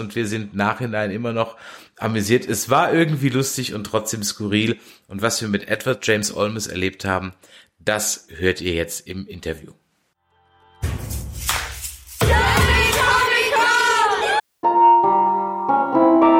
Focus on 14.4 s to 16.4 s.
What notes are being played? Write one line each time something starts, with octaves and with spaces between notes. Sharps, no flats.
F4 A#5
G3
C#4
C4 E4
E5 A5 A#5 D6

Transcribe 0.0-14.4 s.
und wir sind nachhinein immer noch amüsiert. Es war irgendwie lustig und trotzdem skurril. Und was wir mit Edward James Olmes erlebt haben, das hört ihr jetzt im Interview.